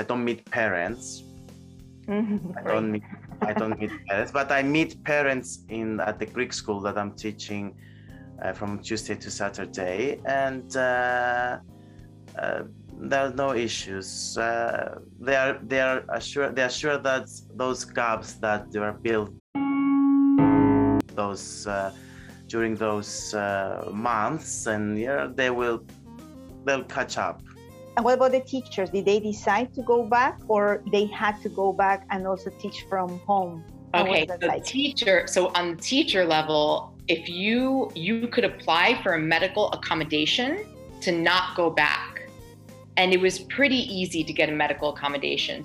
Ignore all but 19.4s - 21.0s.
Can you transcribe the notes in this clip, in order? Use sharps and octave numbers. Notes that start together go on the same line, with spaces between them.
C#4
G#1